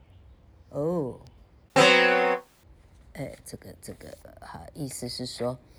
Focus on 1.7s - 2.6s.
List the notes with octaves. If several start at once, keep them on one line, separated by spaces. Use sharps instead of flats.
F#3 B3 C4